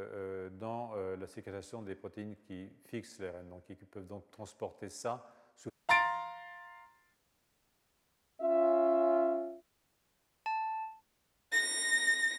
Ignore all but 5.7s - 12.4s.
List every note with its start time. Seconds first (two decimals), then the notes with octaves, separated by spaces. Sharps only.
5.89 F5 A#5 C6 A6 D7
8.42 C#4 F4 E5
10.46 A5
11.52 A#6